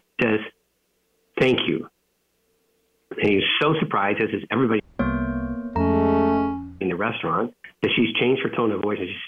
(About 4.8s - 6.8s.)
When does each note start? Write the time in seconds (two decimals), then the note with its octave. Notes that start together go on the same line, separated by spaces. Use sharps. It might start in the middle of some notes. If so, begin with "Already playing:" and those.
4.99 C2 G3 A#3 B3 C#5
5.76 F2 G#3 A3 C#4 A#5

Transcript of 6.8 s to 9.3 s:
in the restaurant, that she's changed her tone of voice and she's